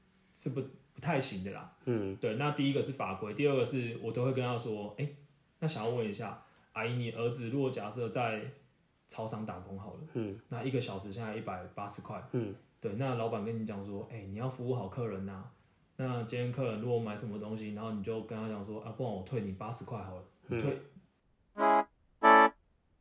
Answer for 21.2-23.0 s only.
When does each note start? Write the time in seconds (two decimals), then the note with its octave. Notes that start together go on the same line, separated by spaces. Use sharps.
21.57 G#3 C#4 E4 G#4
22.23 A3 C#4 E4 A4 D5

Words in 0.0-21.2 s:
是不不太行的啦。嗯，对。那第一个是法规，第二个是我都会跟他说，哎，那想要问一下，阿姨，你儿子如果假设在超商打工好了，嗯，那一个小时现在一百八十块，嗯，对。那老板跟你讲说，哎，你要服务好客人呐，那今天客人如果买什么东西，然后你就跟他讲说啊，不然我退你八十块好了，退